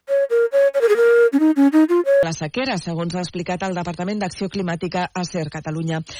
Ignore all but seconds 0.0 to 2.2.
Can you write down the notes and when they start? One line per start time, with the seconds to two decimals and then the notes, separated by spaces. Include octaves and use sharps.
0.09 C#5
0.30 A#4
0.52 C#5
0.74 C#5
0.81 A#4
0.89 G#4
0.97 A#4
1.33 C#4
1.40 D#4
1.56 C#4
1.73 D#4
1.89 F4
2.06 C#5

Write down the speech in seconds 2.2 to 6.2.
la sequera, segons ha explicat el Departament d'Acció Climàtica a CER Catalunya.